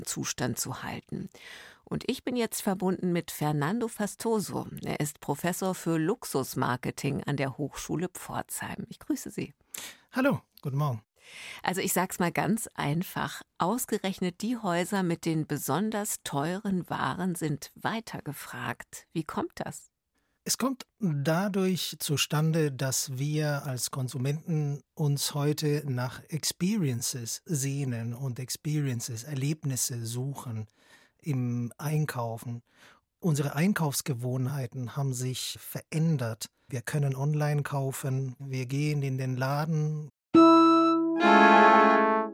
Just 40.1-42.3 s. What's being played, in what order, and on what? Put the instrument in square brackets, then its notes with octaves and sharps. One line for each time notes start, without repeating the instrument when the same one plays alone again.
[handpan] E4 [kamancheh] E6
[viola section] G#3 C#4 G#5 [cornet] A3 [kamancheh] F4 A4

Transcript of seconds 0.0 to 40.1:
Zustand zu halten. Und ich bin jetzt verbunden mit Fernando Fastoso. Er ist Professor für Luxusmarketing an der Hochschule Pforzheim. Ich grüße Sie. Hallo, guten Morgen. Also ich sag's mal ganz einfach, ausgerechnet die Häuser mit den besonders teuren Waren sind weitergefragt. Wie kommt das? Es kommt dadurch zustande, dass wir als Konsumenten uns heute nach Experiences sehnen und Experiences, Erlebnisse suchen im Einkaufen. Unsere Einkaufsgewohnheiten haben sich verändert. Wir können online kaufen, wir gehen in den Laden,